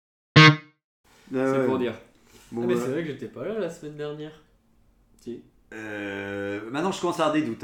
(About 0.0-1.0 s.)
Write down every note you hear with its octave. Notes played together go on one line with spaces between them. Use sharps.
D#3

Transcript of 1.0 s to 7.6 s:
Ah C'est pour dire. Bon, Ah, mais c'est vrai que j'étais pas là la semaine dernière. Si. euh, maintenant je commence à avoir des doutes.